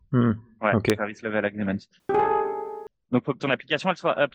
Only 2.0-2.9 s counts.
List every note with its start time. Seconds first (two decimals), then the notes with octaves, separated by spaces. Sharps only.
2.09 G4
2.14 G#4
2.19 A4